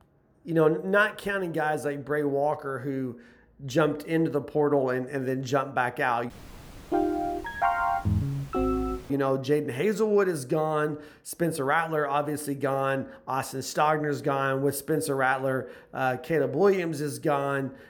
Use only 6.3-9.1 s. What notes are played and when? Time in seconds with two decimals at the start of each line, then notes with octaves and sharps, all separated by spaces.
6.92 D#4 F4 G4 F5 G5
7.44 A#5 G#6
7.62 F5 G5 A#5 C6 C#6 F6
8.05 E2 G#2
8.22 C#3
8.53 G#1 C4 F#4 E6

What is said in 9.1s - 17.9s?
You know, Jadon Haselwood is gone. Spencer Rattler obviously gone. Austin Stogner's gone with Spencer Rattler. Uh, Caleb Williams is gone.